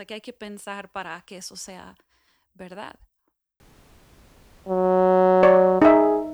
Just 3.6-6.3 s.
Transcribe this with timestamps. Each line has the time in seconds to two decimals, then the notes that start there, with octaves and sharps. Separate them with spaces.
4.69 F#3
5.43 C#5 D5
5.82 D#4 G#4 E5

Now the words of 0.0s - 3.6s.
qué hay que pensar para que eso sea verdad.